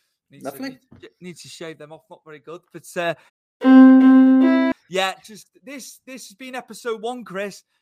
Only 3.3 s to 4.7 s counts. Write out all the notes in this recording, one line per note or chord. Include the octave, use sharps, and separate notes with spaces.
C4
C4
E4